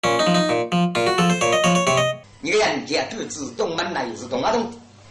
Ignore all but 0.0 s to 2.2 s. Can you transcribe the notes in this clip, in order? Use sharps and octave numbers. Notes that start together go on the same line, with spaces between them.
A#2 C#4
D#4
F3
D#4
A#2
F3
A#2 F4
F#4
F3 A4
C5
A#2 C#5
D#5
F3 C#5
C#5
C3 C#5
D#5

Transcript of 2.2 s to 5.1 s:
你个人家布置东门来是东阿东，